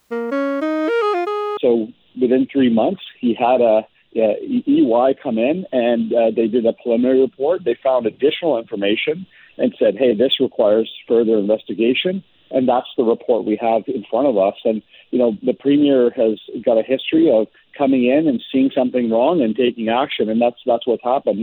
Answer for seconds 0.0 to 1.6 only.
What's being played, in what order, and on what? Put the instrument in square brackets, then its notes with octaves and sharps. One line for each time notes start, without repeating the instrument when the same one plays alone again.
[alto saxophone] A#3
C#4
D#4
A#4
G#4
F4
G#4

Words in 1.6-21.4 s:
so within three months, he had a EY come in and uh, they did a preliminary report. They found additional information and said, "Hey, this requires further investigation." And that's the report we have in front of us. And you know, the premier has got a history of coming in and seeing something wrong and taking action, and that's that's what's happened.